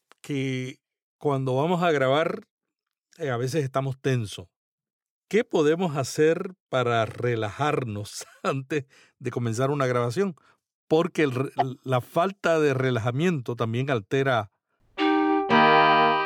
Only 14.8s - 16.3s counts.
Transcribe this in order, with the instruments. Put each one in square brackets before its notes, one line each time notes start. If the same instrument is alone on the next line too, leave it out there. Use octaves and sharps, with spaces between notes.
[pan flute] D#4 [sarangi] G4
[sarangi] D#3 [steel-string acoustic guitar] A#3 [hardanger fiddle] G4 D#5 [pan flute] B5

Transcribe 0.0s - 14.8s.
que cuando vamos a grabar, eh, a veces estamos tensos. ¿Qué podemos hacer para relajarnos antes de comenzar una grabación? Porque la falta de relajamiento también altera